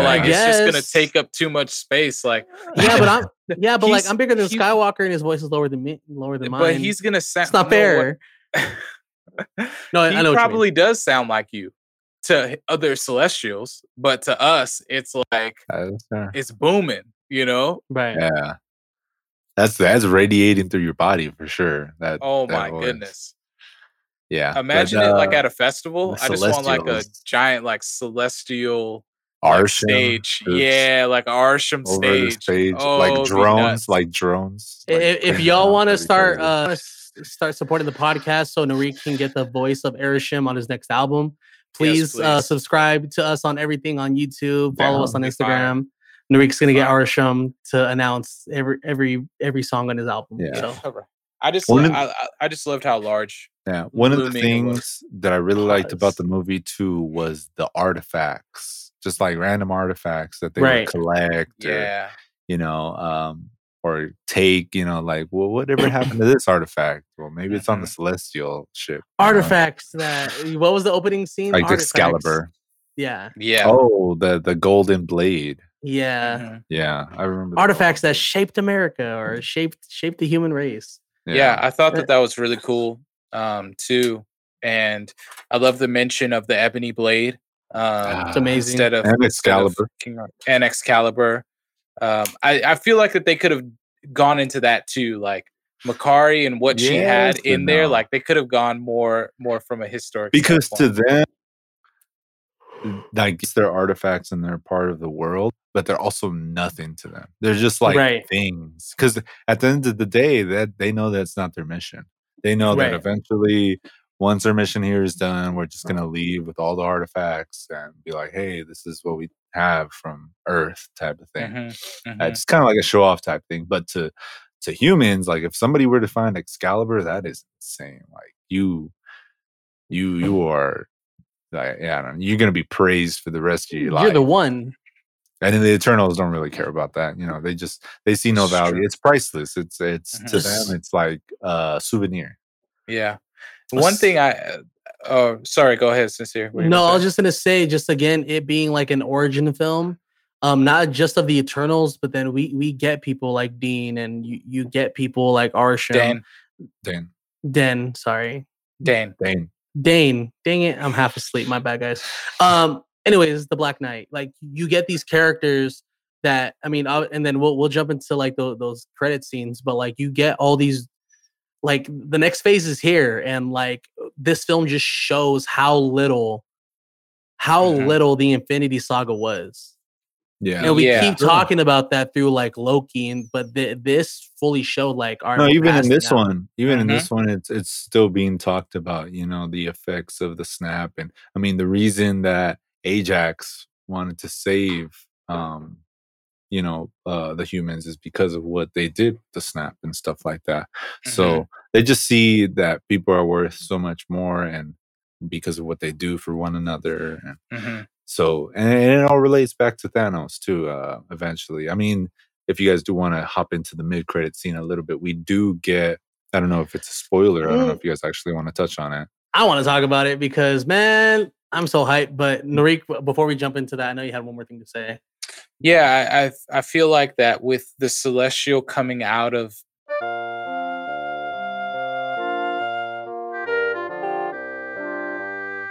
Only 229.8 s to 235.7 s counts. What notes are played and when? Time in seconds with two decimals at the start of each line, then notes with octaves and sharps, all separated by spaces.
229.89 D5
230.00 A#2 F5
230.44 F3 C4
230.86 D2
231.30 C3 G3
231.73 C3
232.16 F3 A#3 D4 F4
232.60 A#2
233.02 A#3 F4
233.34 G4
233.46 G2 A#4
233.74 F4
233.89 D3 F3 D4 F4
234.03 G4
234.32 C2 G4
234.75 C3 G3 D4 F4
235.18 G2